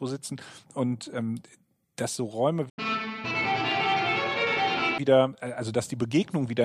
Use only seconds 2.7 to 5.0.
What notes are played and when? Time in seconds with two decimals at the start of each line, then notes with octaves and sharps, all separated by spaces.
2.79 A3
3.25 E4
3.35 A4
3.45 G4
3.55 E4
3.64 F4
3.70 G4
3.80 A4
3.85 G4
3.96 F4
4.06 A4
4.16 C#5
4.26 C#5
4.37 A#4
4.47 A4
4.57 G4
4.67 F4
4.77 E4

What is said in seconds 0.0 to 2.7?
wo sitzen. Und ähm, dass so Räume